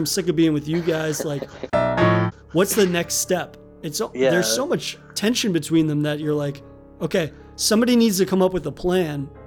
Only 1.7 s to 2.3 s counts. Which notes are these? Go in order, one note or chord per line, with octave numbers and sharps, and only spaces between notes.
B1 D5 E5
A2 F3 C#5 D#5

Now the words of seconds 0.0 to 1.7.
I'm sick of being with you guys. Like,